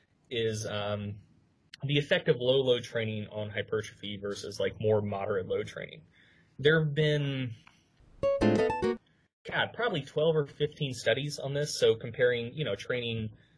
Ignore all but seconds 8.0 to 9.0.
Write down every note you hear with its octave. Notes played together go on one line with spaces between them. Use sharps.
C#5
A2 G#3 A3 C4 D4 F4
B3 A4 D#5 F5
A5
A#3 F#4